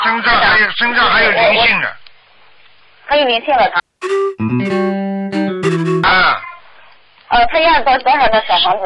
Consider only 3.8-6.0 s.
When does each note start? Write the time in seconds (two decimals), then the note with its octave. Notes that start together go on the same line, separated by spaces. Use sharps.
4.03 F#4
4.09 G4
4.40 A2
4.50 B2
4.60 G3
4.65 G4
4.70 G3 F#4
5.32 G3 D#4
5.48 F#3
5.63 E3 G4
5.70 F#4
5.78 E4
5.85 F#4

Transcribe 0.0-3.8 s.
身上还有身上还有灵性的还有灵性了他。